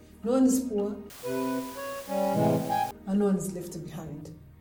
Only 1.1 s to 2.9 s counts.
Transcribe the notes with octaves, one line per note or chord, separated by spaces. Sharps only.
C3 B4
C#5
G3 C#4
A2 C3 E3 G#3
G5 G#5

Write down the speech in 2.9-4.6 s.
and no one is left behind.